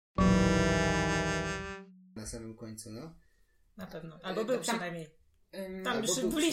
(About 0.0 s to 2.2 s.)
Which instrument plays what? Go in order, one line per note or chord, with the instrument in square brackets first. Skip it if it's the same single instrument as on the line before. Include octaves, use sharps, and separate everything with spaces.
[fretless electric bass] D#1 A1 [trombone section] D#3 E3 [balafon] F#3 [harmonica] G3